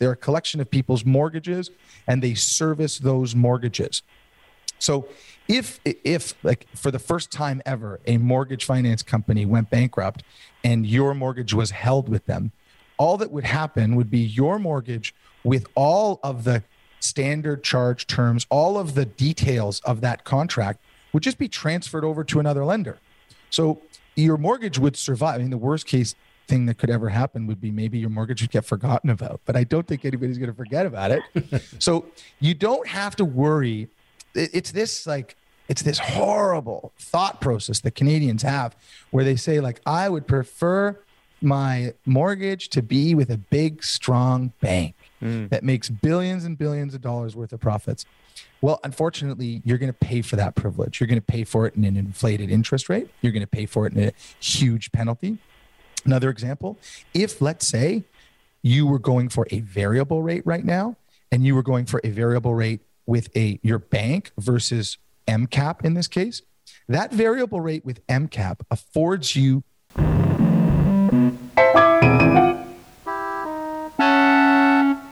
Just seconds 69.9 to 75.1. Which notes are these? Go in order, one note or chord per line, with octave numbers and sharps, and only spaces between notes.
F#1 C2 D#3
G2 C#3 E3
D#3 F3 A3 D4
G1 C#2 D3 F3
G3
C3 B3
C5 E5 A5 B6 C#7
E4 E5 D6 G#6
E1 C3 D7 D#7
G#1 E3 D#7
F4 F5 F#5
E4 G4
D#4
C#4 E5 F#5 A5